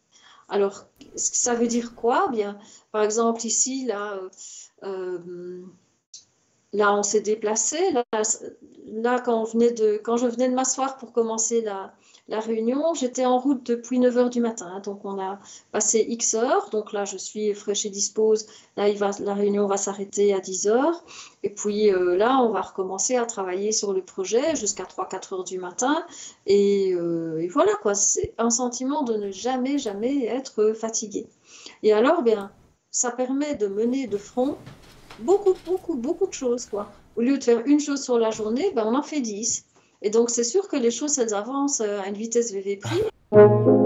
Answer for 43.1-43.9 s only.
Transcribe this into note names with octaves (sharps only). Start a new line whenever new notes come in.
A#2 G#3
G#3 C4 F4